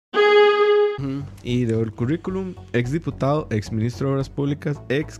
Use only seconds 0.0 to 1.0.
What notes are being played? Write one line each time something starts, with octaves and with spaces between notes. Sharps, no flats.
G#4